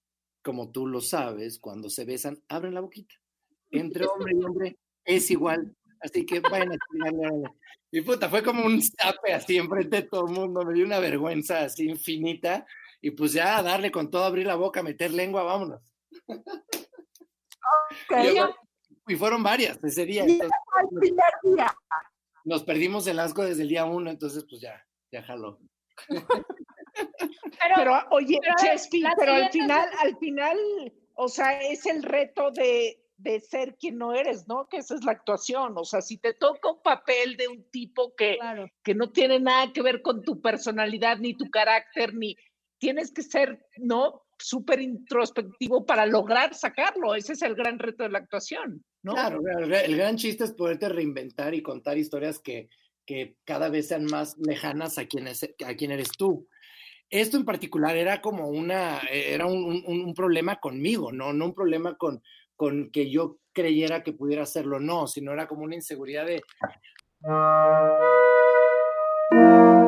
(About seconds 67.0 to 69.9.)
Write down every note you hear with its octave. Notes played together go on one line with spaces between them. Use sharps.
D#3 D#5
B4
F#3 A#3 E4